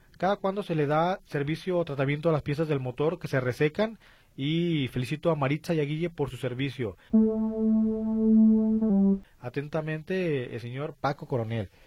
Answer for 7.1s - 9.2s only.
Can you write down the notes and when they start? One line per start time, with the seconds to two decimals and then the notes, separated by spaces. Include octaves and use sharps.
7.13 A3
8.81 A3
8.90 G3